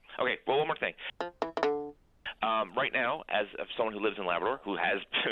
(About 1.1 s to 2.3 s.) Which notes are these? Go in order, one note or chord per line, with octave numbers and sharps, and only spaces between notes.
F3
E3
E3
D3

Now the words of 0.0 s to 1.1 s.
Okay. Well, one more thing.